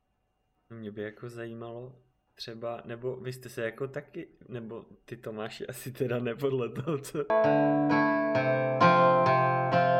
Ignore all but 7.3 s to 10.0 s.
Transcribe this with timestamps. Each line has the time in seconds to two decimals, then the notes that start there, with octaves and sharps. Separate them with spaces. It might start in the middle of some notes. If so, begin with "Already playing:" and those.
Already playing: A3 E4 B4
7.44 D3
7.90 A3 E4 B4
8.35 C3
8.81 F3 C4 F4
9.26 C3
9.72 F3 C4 F4